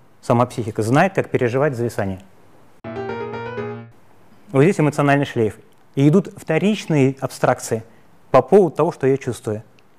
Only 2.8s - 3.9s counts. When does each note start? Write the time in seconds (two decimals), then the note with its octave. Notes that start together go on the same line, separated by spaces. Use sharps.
2.84 A#2 E4
2.96 G4
3.09 A#2 A#4
3.20 G#4
3.32 A#2 A#4
3.46 B4
3.57 A#2 G#4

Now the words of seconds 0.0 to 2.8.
сама психика знает, как переживать зависание.